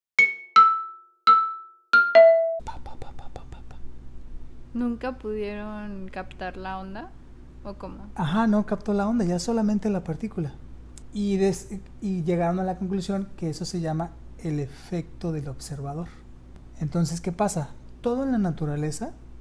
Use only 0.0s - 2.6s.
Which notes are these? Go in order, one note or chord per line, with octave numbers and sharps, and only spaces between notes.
C#7
E6
E6
F6
E5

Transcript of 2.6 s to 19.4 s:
Pa, pa, pa, ¿Nunca pudieron captar la onda? ¿O cómo? Ajá, no captó la onda, ya solamente la partícula. Y, y llegaron a la conclusión que eso se llama el efecto del observador. Entonces, ¿qué pasa? Todo en la naturaleza